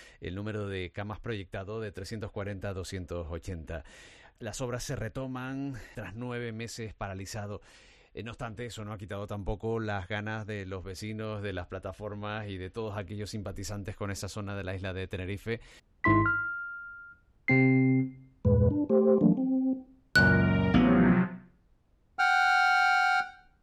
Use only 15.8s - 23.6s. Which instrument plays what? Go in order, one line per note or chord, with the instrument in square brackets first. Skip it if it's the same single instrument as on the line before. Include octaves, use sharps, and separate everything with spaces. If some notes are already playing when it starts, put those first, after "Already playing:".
[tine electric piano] G#1 G#2 E4 C6 B6
F6
C3 C4 C7
[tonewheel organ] E2 G2 A#2 G#3 B4
D4
A3 G4 C5
E3 F#3 A3 A#3 D4
C4
[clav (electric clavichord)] C#2 F#2 A#2 [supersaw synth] A#4 [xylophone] F#6
[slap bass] A1 B3 [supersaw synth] C3 F3 F#3 [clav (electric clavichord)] F5
[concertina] F#5 G5 F6